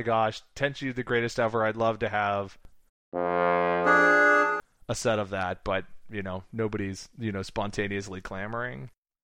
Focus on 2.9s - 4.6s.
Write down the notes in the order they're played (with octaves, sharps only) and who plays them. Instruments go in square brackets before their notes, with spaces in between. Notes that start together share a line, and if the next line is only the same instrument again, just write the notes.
[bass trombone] F2
[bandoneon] D4 G#4